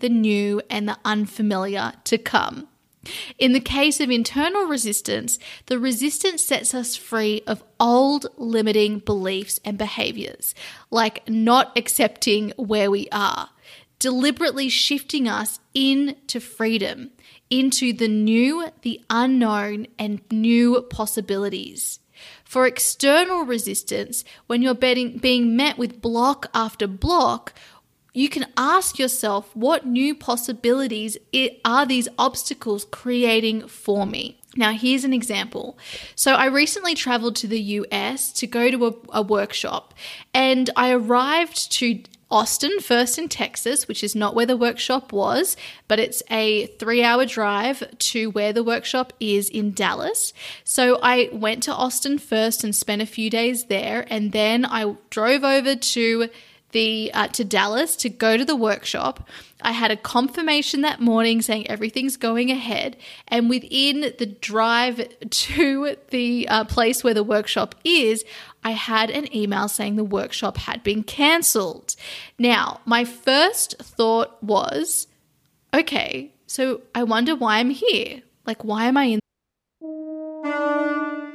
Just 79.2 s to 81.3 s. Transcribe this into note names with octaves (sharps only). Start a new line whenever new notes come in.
D#4
D4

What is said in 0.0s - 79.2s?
the new, and the unfamiliar to come. In the case of internal resistance, the resistance sets us free of old limiting beliefs and behaviors, like not accepting where we are, deliberately shifting us into freedom, into the new, the unknown, and new possibilities. For external resistance, when you're being met with block after block, you can ask yourself what new possibilities are these obstacles creating for me? Now, here's an example. So, I recently traveled to the US to go to a, a workshop, and I arrived to Austin, first in Texas, which is not where the workshop was, but it's a three hour drive to where the workshop is in Dallas. So I went to Austin first and spent a few days there, and then I drove over to the uh, to Dallas to go to the workshop. I had a confirmation that morning saying everything's going ahead, and within the drive to the uh, place where the workshop is, I had an email saying the workshop had been cancelled. Now, my first thought was, okay, so I wonder why I'm here. Like, why am I in